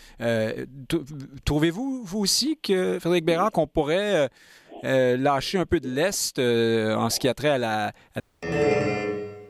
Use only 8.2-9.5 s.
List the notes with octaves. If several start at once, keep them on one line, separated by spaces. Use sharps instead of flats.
E2
D3
G#2
G2
G#2